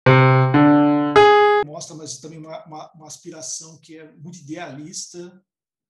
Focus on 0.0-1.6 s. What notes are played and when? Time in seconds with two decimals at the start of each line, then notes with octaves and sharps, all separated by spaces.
0.06 C3
0.54 D3
1.16 G#4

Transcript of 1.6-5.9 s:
mostra mas também uma, uma, uma aspiração que é muito idealista,